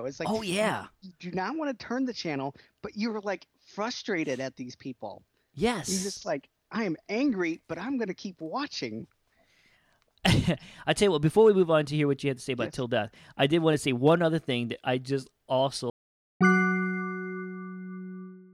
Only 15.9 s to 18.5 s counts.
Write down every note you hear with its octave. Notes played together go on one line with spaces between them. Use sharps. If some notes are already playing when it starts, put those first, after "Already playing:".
F#3 F#4 D6 F#6 C7